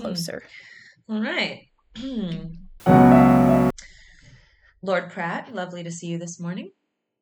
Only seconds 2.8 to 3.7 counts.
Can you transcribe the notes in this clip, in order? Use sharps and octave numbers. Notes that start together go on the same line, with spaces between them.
C#2 B2 F#3 F#5
E5
F5
E5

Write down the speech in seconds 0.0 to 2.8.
closer. All right.